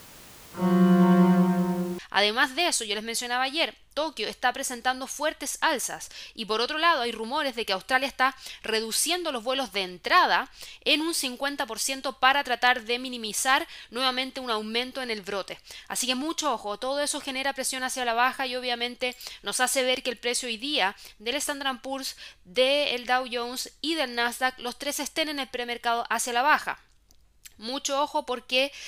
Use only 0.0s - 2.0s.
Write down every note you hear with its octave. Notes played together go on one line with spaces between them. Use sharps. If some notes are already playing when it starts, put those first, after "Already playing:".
F3 F#3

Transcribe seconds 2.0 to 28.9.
Además de eso, yo les mencionaba ayer, Tokio está presentando fuertes alzas y por otro lado hay rumores de que Australia está reduciendo los vuelos de entrada en un 50% para tratar de minimizar nuevamente un aumento en el brote. Así que mucho ojo, todo eso genera presión hacia la baja y obviamente nos hace ver que el precio hoy día del Standard Poor's, del Dow Jones y del Nasdaq, los tres estén en el premercado hacia la baja. Mucho ojo porque